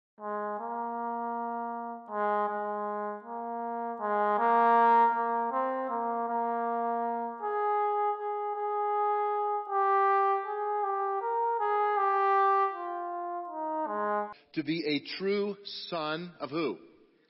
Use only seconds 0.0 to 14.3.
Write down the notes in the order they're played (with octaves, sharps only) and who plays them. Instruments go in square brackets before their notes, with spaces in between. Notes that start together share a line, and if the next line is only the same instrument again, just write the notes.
[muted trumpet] G#3
A#3
G#3
G#3
A#3
G#3
A#3
A#3
C4
A#3
A#3
G#4
G#4
G#4
G4
G#4
G4
A#4
G#4
G4
F4
D#4
G#3